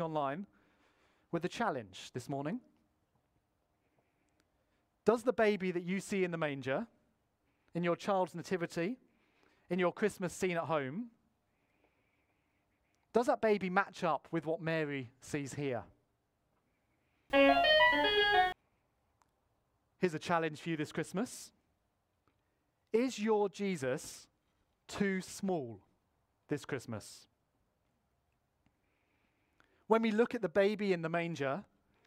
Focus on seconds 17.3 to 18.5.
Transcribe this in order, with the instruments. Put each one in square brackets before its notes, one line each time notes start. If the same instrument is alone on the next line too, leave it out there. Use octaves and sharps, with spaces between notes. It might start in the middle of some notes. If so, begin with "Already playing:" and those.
[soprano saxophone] C#4
F5
D#5
B5
D4
G#4
G#4
F#4